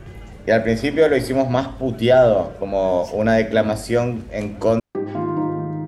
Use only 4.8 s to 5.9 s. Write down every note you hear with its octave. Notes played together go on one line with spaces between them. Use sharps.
G#2 G4
D#3 F4
G#2 D#4
D#3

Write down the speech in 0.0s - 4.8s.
Y al principio lo hicimos más puteado, como una declamación en